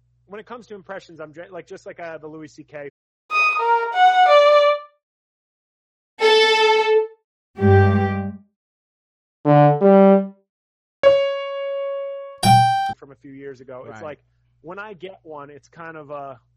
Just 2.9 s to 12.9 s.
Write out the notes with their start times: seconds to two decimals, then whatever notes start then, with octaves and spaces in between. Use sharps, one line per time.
3.31 D#6
3.60 A#4
3.94 F#5
4.29 D5
6.22 A4
7.59 G2 G#3 G4
9.45 D3
9.81 G3
11.03 C#5
12.43 G5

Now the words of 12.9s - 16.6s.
from a few years ago. It's like, when I get one, it's kind of a,